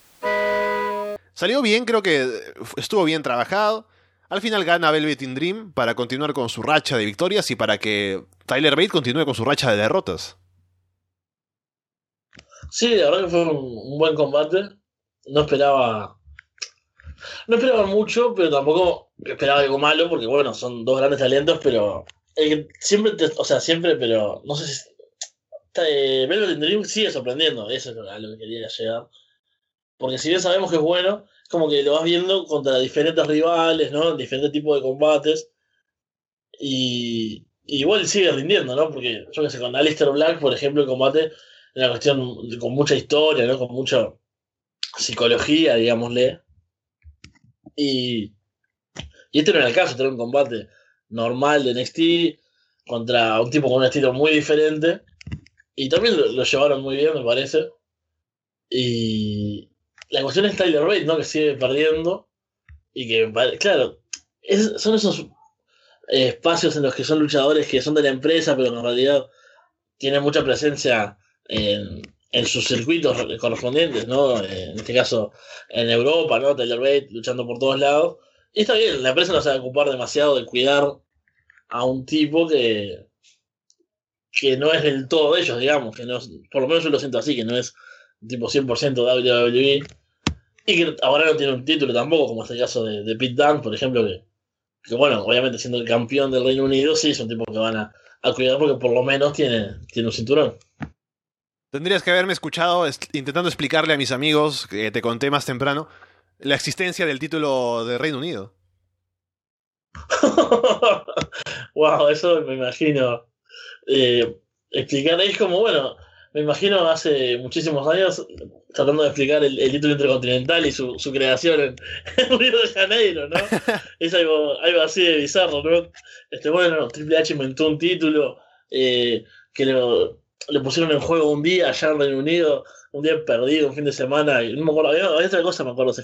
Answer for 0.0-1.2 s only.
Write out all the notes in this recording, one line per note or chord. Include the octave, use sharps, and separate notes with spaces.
G#3 B4 D#5 B5